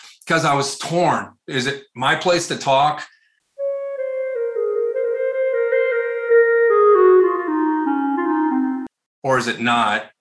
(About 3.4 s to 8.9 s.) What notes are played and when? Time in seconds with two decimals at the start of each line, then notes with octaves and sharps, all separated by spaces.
3.59 C#5
3.98 C5
4.36 A#4
4.56 G#4
4.75 A#4
4.94 C5
5.04 A#4
5.14 C5
5.33 C5
5.53 A#4
5.72 C5
5.92 A#4
6.30 A#4
6.70 G#4
6.95 F#4
7.22 F4
7.37 F4
7.48 D#4
7.86 C#4
8.17 F4
8.26 D#4
8.51 C4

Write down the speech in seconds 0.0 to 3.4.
because I was torn. Is it my place to talk